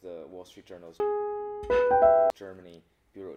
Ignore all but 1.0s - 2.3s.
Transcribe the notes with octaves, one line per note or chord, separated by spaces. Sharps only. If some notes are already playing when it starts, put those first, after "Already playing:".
Already playing: G#4
B4
G5
E5